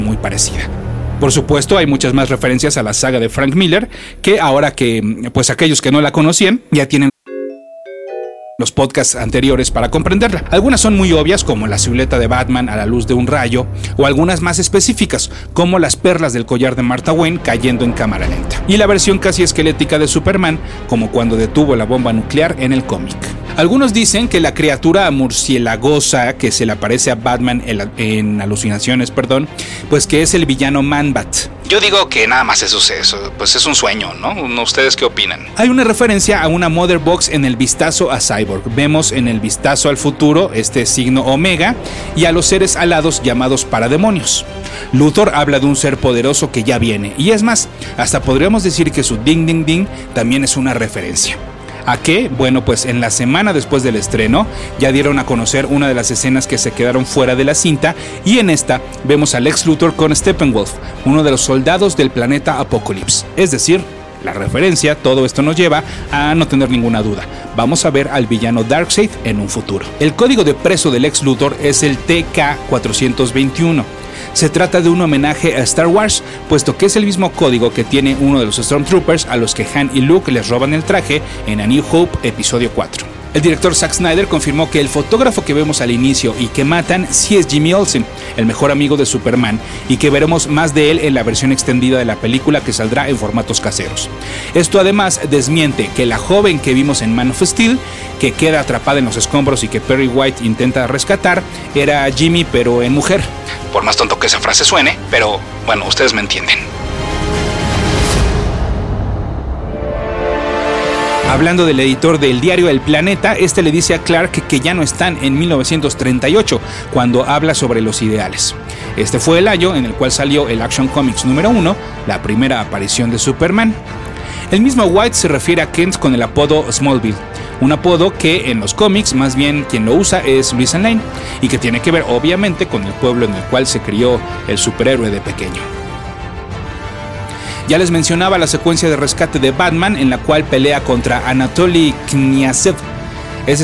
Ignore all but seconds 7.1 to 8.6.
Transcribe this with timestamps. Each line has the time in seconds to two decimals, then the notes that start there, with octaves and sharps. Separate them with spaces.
7.26 C#4 F#4 G#4 C5
7.50 E5
7.86 G4 C#5
8.07 F#4 A4 B4 D#5 G5
8.23 D#5 F#5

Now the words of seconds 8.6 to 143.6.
los podcasts anteriores para comprenderla. Algunas son muy obvias, como la silueta de Batman a la luz de un rayo, o algunas más específicas, como las perlas del collar de Martha Wayne cayendo en cámara lenta. Y la versión casi esquelética de Superman, como cuando detuvo la bomba nuclear en el cómic. Algunos dicen que la criatura murcielagosa que se le aparece a Batman en, en alucinaciones, perdón, pues que es el villano Manbat yo digo que nada más eso, eso pues es un sueño, ¿no? ¿Ustedes qué opinan? Hay una referencia a una Mother Box en el vistazo a Cyborg. Vemos en el vistazo al futuro este signo Omega y a los seres alados llamados parademonios. Luthor habla de un ser poderoso que ya viene, y es más, hasta podríamos decir que su ding ding ding también es una referencia. ¿A qué? Bueno, pues en la semana después del estreno ya dieron a conocer una de las escenas que se quedaron fuera de la cinta y en esta vemos a Lex Luthor con Steppenwolf, uno de los soldados del planeta Apocalypse. Es decir, la referencia, todo esto nos lleva a no tener ninguna duda. Vamos a ver al villano Darkseid en un futuro. El código de preso del Lex Luthor es el TK421 se trata de un homenaje a Star Wars, puesto que es el mismo código que tiene uno de los Stormtroopers a los que Han y Luke les roban el traje en A New Hope Episodio 4. El director Zack Snyder confirmó que el fotógrafo que vemos al inicio y que matan sí es Jimmy Olsen, el mejor amigo de Superman, y que veremos más de él en la versión extendida de la película que saldrá en formatos caseros. Esto además desmiente que la joven que vimos en Man of Steel, que queda atrapada en los escombros y que Perry White intenta rescatar, era Jimmy pero en mujer. Por más tonto que esa frase suene, pero bueno, ustedes me entienden. Hablando del editor del diario El Planeta, este le dice a Clark que ya no están en 1938, cuando habla sobre los ideales. Este fue el año en el cual salió el Action Comics número 1, la primera aparición de Superman. El mismo White se refiere a Kent con el apodo Smallville, un apodo que en los cómics más bien quien lo usa es Luis Lane y que tiene que ver obviamente con el pueblo en el cual se crió el superhéroe de pequeño. Ya les mencionaba la secuencia de rescate de Batman en la cual pelea contra Anatoly Kniazev. Ese